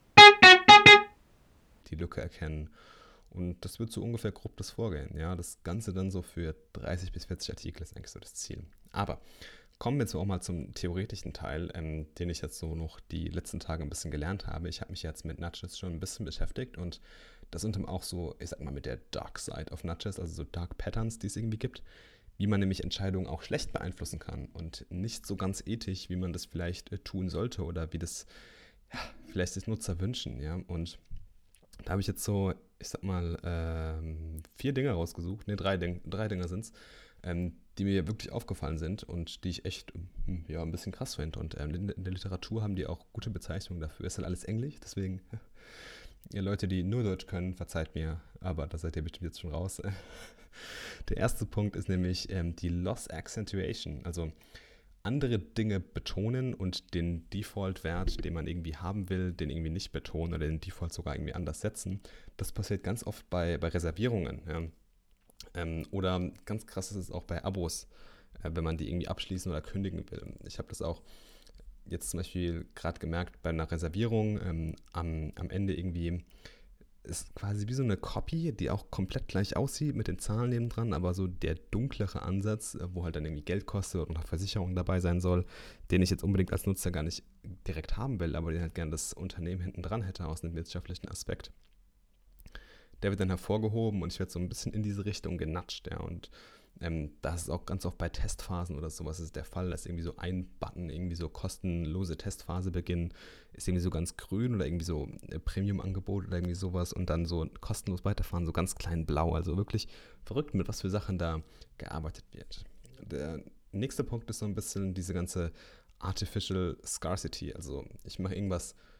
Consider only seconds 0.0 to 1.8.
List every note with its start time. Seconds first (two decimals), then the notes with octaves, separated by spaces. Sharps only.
0.18 G#4
0.43 F#4
0.69 G#4
0.86 G#4